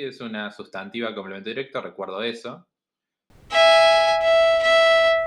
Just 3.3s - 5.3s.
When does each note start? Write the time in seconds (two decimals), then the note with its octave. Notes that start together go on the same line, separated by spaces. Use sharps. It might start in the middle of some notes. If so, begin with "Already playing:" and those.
3.52 E5 G#5
4.22 E5
4.63 E5